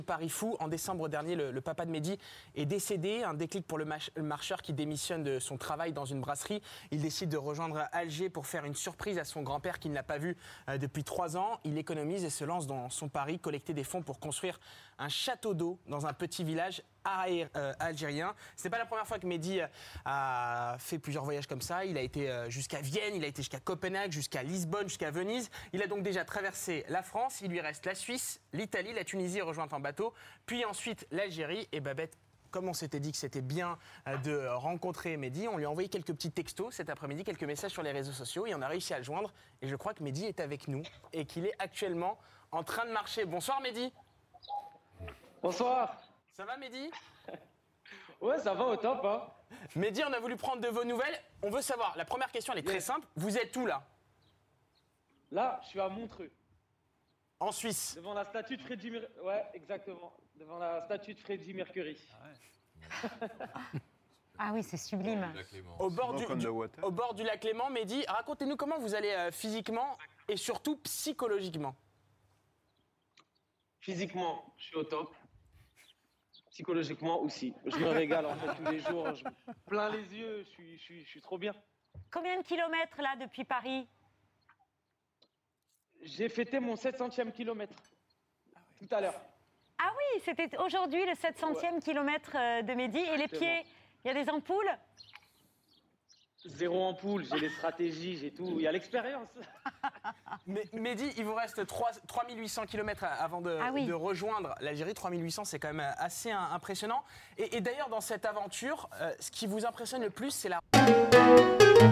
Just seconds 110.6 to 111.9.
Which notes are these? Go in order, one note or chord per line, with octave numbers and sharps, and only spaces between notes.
C4 C#4 F#4
A#3
E3 B3
F#4
G4 G#4
A2 A#4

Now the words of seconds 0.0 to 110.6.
pari fou, en décembre dernier, le, papa de Mehdi est décédé, un déclic pour le, marcheur qui démissionne de son travail dans une brasserie. Il décide de rejoindre Alger pour faire une surprise à son grand-père qu'il n'a pas vu euh, depuis trois ans. Il économise et se lance dans son pari, collecter des fonds pour construire un château d'eau dans un petit village euh, algérien. C'est pas la première fois que Mehdi euh, a fait plusieurs voyages comme ça. Il a été euh, jusqu'à Vienne, il a été jusqu'à Copenhague, jusqu'à Lisbonne, jusqu'à Venise. Il a donc déjà traversé la France. Il lui reste la Suisse, l'Italie, la Tunisie rejointe en bateau, puis ensuite l'Algérie. Et Babette, comme on s'était dit que c'était bien de rencontrer Mehdi, on lui a envoyé quelques petits textos cet après-midi, quelques messages sur les réseaux sociaux et on a réussi à le joindre. Et je crois que Mehdi est avec nous et qu'il est actuellement en train de marcher. Bonsoir Mehdi. Bonsoir. Ça va Mehdi? Ouais, ça va au top. Hein. Mehdi, on a voulu prendre de vos nouvelles. On veut savoir, la première question, elle est très simple. Vous êtes où là? Là, je suis à Montreux. En Suisse Devant la statue de Freddie Mercury. Ouais, exactement. Devant la statue de Freddie Mercury. Ah oui, c'est sublime. bord, du, du- au bord du lac Léman, Mehdi, racontez-nous comment vous allez euh, physiquement et surtout psychologiquement. Physiquement, je suis au top. Psychologiquement aussi. Je me régale en fait tous les jours. Je plein les yeux. Je suis, je suis, je suis trop bien. Combien de kilomètres là depuis Paris? J'ai fêté mon 700e kilomètre tout à l'heure. Ah oui, c'était aujourd'hui le 700e kilomètre euh, de Mehdi. Et les pieds, il y a des ampoules? Zéro ampoule, j'ai les stratégies, j'ai tout. Il y a l'expérience. Mais, Mehdi, il vous reste 3, 3800 km avant de, Ah oui. de rejoindre l'Algérie. 3800, c'est quand même assez euh, impressionnant. Et, et d'ailleurs, dans cette aventure, euh, ce qui vous impressionne le plus, c'est la